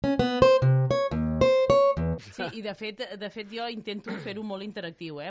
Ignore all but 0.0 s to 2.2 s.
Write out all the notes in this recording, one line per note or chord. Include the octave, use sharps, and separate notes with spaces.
C#4
B3
C5
C3
C#5
D#2
C5
C#5
E2